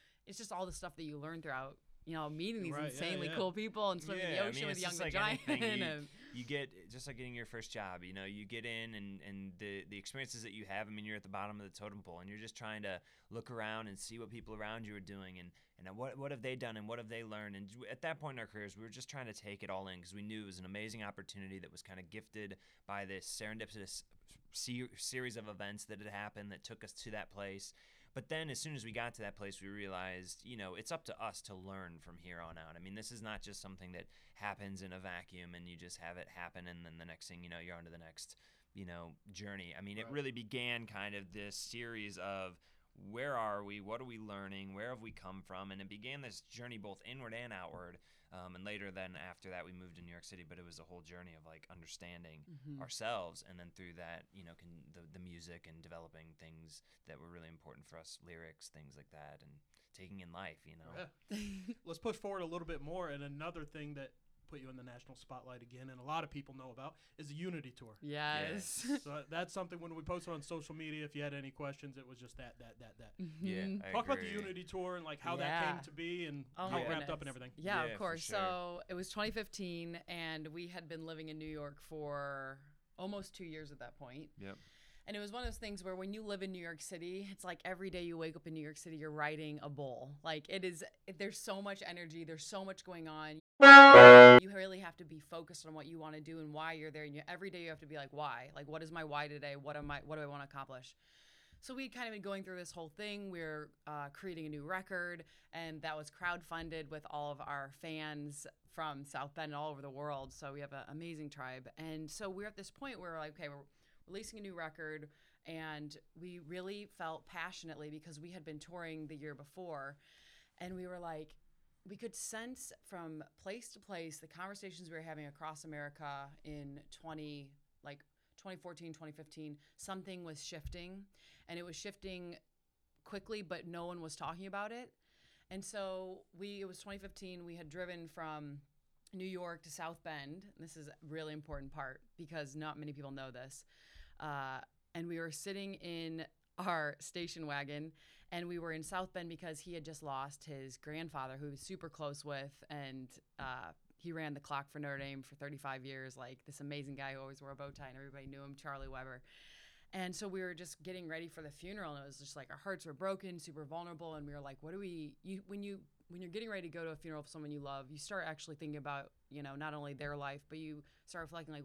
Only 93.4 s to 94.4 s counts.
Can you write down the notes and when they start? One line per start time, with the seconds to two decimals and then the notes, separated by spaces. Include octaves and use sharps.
93.62 C#4
93.94 B2